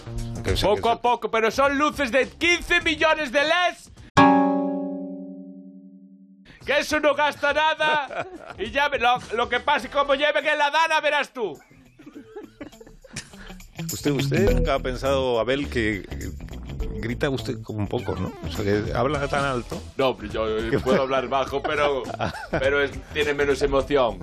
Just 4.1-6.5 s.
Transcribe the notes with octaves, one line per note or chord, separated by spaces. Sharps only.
F#3 G3 C#4